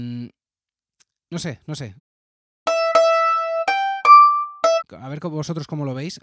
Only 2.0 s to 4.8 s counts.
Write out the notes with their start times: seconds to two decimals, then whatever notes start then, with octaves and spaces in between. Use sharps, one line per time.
2.67 E5
2.95 E5
3.68 G5
4.05 D6
4.64 E5